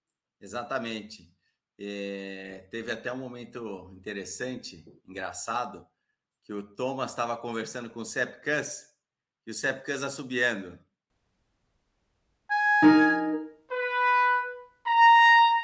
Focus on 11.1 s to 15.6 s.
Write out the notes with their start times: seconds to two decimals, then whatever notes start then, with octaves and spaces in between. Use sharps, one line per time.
12.51 G#5
12.82 D#4 A#4
13.72 B4
14.87 A#5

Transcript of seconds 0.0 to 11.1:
Exatamente. É, teve até um momento interessante, engraçado, que o Thomas estava conversando com o Sepp Kuss e o Sepp Kuss assobiando.